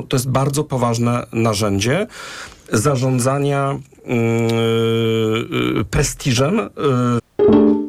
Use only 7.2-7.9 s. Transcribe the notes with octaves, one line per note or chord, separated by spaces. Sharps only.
A3 D4 G4 G#4